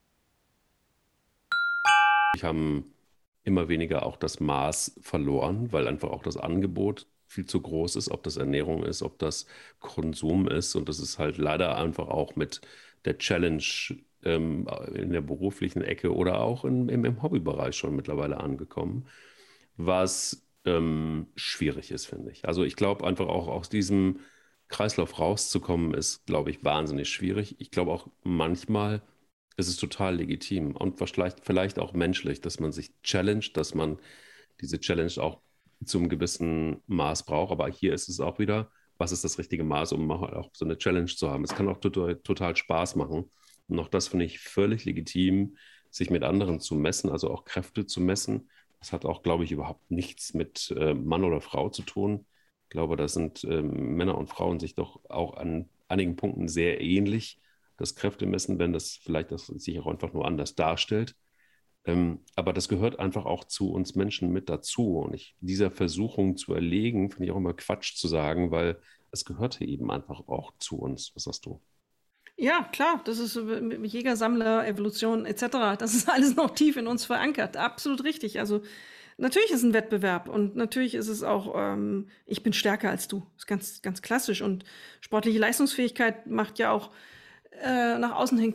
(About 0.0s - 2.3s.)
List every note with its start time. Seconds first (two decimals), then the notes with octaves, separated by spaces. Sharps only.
1.52 F6
1.85 G#5 D6 G6 D7 E7 F#7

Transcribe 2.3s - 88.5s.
ich, haben immer weniger auch das Maß verloren, weil einfach auch das Angebot viel zu groß ist, ob das Ernährung ist, ob das Konsum ist. Und das ist halt leider einfach auch mit der Challenge ähm, in der beruflichen Ecke oder auch in, im, im, Hobbybereich schon mittlerweile angekommen, was ähm, schwierig ist, finde ich. Also ich glaube einfach auch aus diesem Kreislauf rauszukommen, ist, glaube ich, wahnsinnig schwierig. Ich glaube auch manchmal ist es total legitim und vielleicht, vielleicht auch menschlich, dass man sich challenged, dass man diese Challenge auch zum gewissen Maß braucht. Aber hier ist es auch wieder, was ist das richtige Maß, um auch so eine Challenge zu haben. Es kann auch total, total Spaß machen. Und auch das finde ich völlig legitim, sich mit anderen zu messen, also auch Kräfte zu messen. Das hat auch, glaube ich, überhaupt nichts mit äh, Mann oder Frau zu tun. Ich glaube, da sind äh, Männer und Frauen sich doch auch an einigen Punkten sehr ähnlich. Das Kräftemessen, wenn das vielleicht das sich auch einfach nur anders darstellt. Ähm, aber das gehört einfach auch zu uns Menschen mit dazu. Und ich, dieser Versuchung zu erlegen, finde ich auch immer Quatsch zu sagen, weil es gehörte eben einfach auch zu uns. Was sagst du? Ja, klar, das ist Jäger, Sammler, Evolution etc. Das ist alles noch tief in uns verankert. Absolut richtig. Also natürlich ist es ein Wettbewerb und natürlich ist es auch, ähm, ich bin stärker als du. Das ist ganz, ganz klassisch. Und sportliche Leistungsfähigkeit macht ja auch äh, nach außen hin